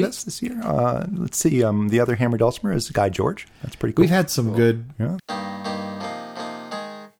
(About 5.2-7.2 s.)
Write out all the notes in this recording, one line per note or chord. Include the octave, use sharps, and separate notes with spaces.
G2 D#3 A#3 D#4 G4
G2 D#3 A#3 D#4 G4
C3 F3 A#3 D#4
C3 F3 A#3 D#4
D#3 G#3 D#4 G#4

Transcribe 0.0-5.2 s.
with us this year. Uh, let's see. Um, the other Hammer Dulcimer is Guy George. That's pretty cool. We've had some good Yeah.